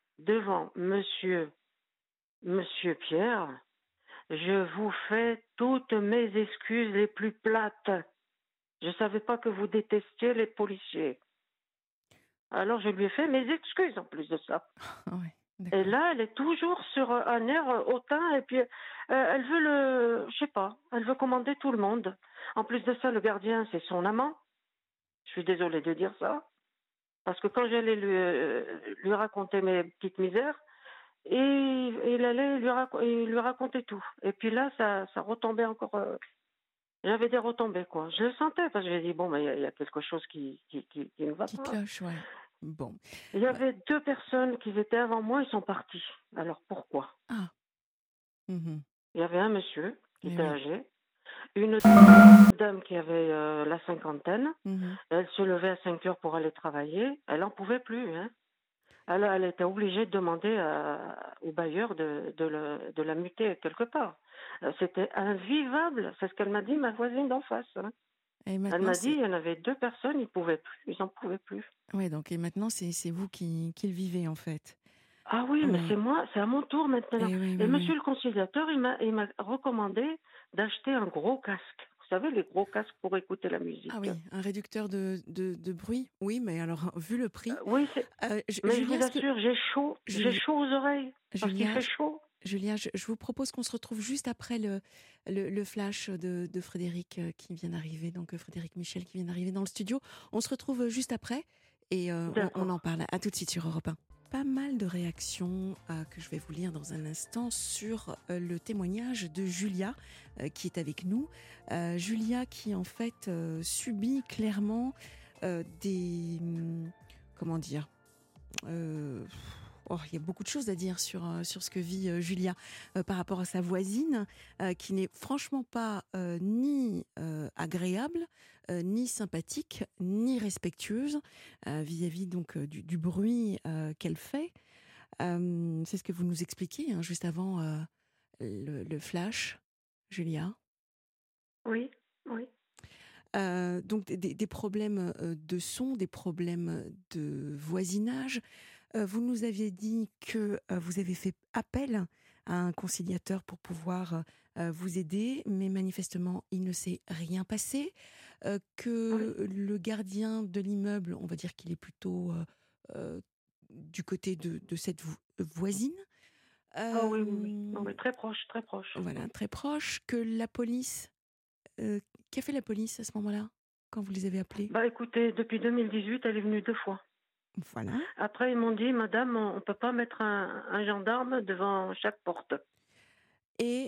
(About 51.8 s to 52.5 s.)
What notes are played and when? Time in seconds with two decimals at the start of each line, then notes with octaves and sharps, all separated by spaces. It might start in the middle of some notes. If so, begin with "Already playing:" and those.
51.85 G#3
51.97 G3
52.08 G#3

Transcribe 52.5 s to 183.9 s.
dame qui avait euh, la cinquantaine, mhm. elle se levait à 5 heures pour aller travailler, elle n'en pouvait plus. Hein. Elle, elle, était obligée de demander au bailleur de, de, la muter quelque part. Euh, c'était invivable, c'est ce qu'elle m'a dit, ma voisine d'en face. Hein. elle m'a dit, il y en avait deux personnes, ils pouvaient plus, ils n'en pouvaient plus. Oui, donc et maintenant, c'est vous qui, qui, le vivez en fait. Ah oui, mais c'est moi, c'est à mon tour maintenant. Et, monsieur le conciliateur, il m'a recommandé d'acheter un gros casque. Vous savez, les gros casques pour écouter la musique. Ah oui, un réducteur de, de, bruit. Oui, mais alors, vu le prix. Euh, oui, euh, je, mais je vous assure, j'ai chaud. J'ai chaud aux oreilles. Parce qu'il fait chaud. Julia, je, vous propose qu'on se retrouve juste après le, le, flash de, de, Frédéric euh, qui vient d'arriver, donc Frédéric Michel qui vient d'arriver dans le studio. On se retrouve juste après et on, on, en parle. À tout de suite sur Europe 1 pas mal de réactions euh, que je vais vous lire dans un instant sur euh, le témoignage de Julia euh, qui est avec nous. Julia qui en fait subit clairement des... Hum, comment dire Oh, il y a beaucoup de choses à dire sur, euh, sur ce que vit euh, Julia euh, par rapport à sa voisine, qui n'est franchement pas ni agréable, ni sympathique, ni respectueuse vis-à-vis donc du, bruit qu'elle fait. C'est ce que vous nous expliquez hein, juste avant le, flash, Julia. Oui, oui. donc des, des, problèmes de son, des problèmes de voisinage. Euh, vous nous aviez dit que euh, vous avez fait appel à un conciliateur pour pouvoir euh, vous aider, mais manifestement, il ne s'est rien passé, que le gardien de l'immeuble, on va dire qu'il est plutôt du côté de, cette voisine. Ah oui, oui, très proche, très proche. Voilà, très proche. Que la police. Qu'a fait la police à ce moment-là, quand vous les avez appelés? Bah écoutez, depuis 2018, elle est venue deux fois. Voilà. Après, ils m'ont dit, Madame, on ne peut pas mettre un, gendarme devant chaque porte. Et